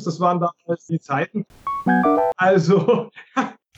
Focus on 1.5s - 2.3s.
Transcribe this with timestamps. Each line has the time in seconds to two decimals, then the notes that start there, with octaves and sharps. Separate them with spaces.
1.67 C#6
1.86 F#3 B3 F#5 G#5 G6 G#6
2.03 D4 A#4 E5 F#5 D6
2.17 B4 E5 G5 A5